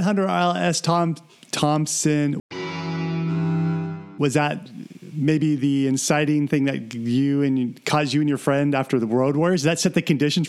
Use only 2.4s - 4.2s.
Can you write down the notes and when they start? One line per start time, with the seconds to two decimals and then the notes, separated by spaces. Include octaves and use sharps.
2.52 F#2 E3 B5
3.27 G2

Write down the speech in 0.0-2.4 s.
Hunter Isle S. Tom Thompson.